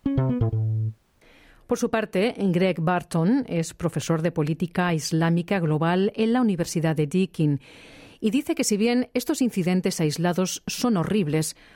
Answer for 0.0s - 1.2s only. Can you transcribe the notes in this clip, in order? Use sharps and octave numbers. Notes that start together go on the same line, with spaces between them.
C#4
C3
B3
A2
A2